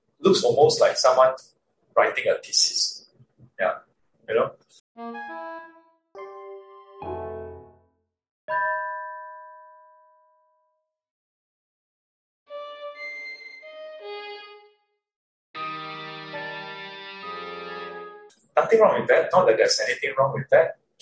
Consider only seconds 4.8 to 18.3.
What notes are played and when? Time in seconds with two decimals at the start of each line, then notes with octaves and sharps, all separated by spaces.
4.97 A#3
5.14 G#5
5.29 E4
6.15 G4 D5 C6
7.02 F1 E3 A3 F#4 G#5
8.48 D#5 B5 G6 A6
12.49 D5
12.97 C7
13.64 D#5
14.02 G#4
15.56 D#3 G3 D#6
16.33 D5 A5 A6
17.23 F2 G#4 D#6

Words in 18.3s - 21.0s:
nothing wrong with that. Not that there's anything wrong with that,